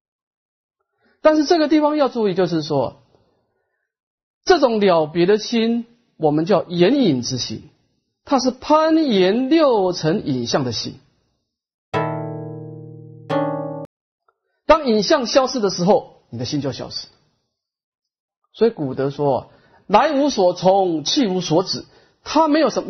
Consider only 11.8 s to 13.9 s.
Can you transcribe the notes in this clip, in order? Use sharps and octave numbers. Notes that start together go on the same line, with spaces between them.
A#2 D#3 E4 A4
D#3 C#4 D4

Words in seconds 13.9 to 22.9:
当影像消失的时候，你的心就消失。所以古德说：“来无所从，去无所止。”他没有什么。